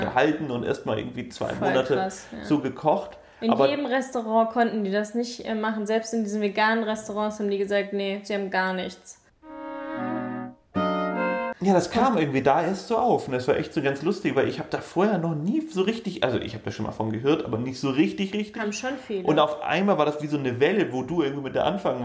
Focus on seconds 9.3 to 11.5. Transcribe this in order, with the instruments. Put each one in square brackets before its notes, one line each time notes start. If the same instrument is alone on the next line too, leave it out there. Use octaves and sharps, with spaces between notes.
[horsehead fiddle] C#4 D#4
[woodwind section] B2 G#3 B3
[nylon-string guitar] F#3 C#4 D4 [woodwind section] A4 D5 F5 [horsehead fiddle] D#5
[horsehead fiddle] A#3 C5